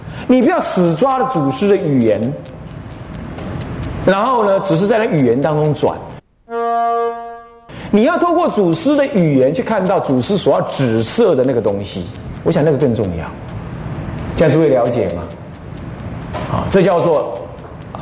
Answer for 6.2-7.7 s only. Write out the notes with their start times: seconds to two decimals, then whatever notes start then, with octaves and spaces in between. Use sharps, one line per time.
6.50 A#3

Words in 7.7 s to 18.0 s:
你要透过祖师的语言去看到祖师所要指涉的那个东西，我想那个更重要。这样诸位了解吗？啊，这叫做